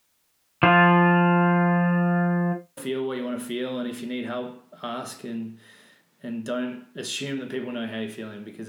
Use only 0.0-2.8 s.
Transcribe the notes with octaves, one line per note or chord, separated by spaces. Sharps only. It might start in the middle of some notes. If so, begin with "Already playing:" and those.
F3 F4